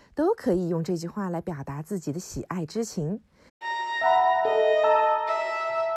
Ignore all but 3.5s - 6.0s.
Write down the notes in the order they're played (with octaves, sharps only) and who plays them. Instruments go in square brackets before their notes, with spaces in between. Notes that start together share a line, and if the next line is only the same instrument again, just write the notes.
[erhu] A#5
[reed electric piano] E5 F#5 B5
[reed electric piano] A4 [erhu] D#5
[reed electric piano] A5 A#5 E6
[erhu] E5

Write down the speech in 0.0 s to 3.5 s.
都可以用这句话来表达自己的喜爱之情。